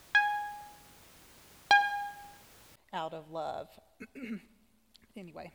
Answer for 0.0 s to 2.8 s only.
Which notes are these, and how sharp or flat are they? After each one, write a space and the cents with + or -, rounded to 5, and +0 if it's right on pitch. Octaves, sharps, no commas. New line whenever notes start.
G#5 -5
G#5 -40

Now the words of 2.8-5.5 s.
out of love. anyway,